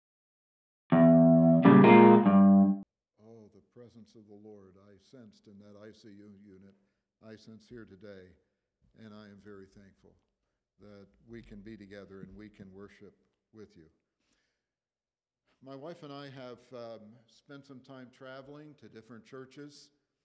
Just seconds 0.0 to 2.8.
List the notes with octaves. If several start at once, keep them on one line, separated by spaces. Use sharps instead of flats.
E2
A#2 C#3 G3
A#2 G#3 A#3 F4
G2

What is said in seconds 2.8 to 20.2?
oh, the presence of the Lord I sensed in that ICU unit, I sense here today. And I am very thankful that we can be together and we can worship with you. My wife and I have um, spent some time traveling to different churches.